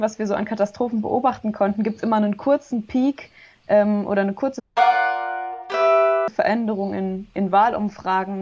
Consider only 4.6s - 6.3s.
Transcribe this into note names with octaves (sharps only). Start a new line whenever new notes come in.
F4 A#4 D5 F#5
G4 B4 E5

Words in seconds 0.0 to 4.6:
was wir so an Katastrophen beobachten konnten, gibt es immer einen kurzen Peak, ähm, oder eine kurze